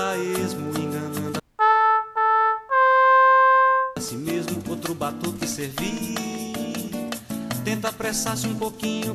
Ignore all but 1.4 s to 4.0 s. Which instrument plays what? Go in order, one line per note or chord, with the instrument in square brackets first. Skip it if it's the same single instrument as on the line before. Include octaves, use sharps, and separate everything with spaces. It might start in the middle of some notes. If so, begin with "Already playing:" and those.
[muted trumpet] A4
A4
C5